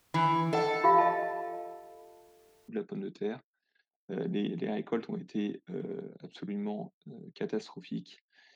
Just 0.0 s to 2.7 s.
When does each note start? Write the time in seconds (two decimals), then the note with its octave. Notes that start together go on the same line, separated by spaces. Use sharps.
0.14 E3
0.53 A4 D#5 F#5
0.84 F4 G4 F5
0.98 D#5 A5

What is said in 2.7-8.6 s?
de la pomme de terre. Les, récoltes ont été absolument catastrophiques.